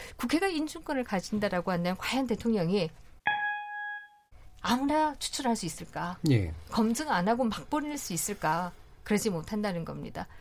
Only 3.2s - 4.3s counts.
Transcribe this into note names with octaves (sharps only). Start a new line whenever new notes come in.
G#5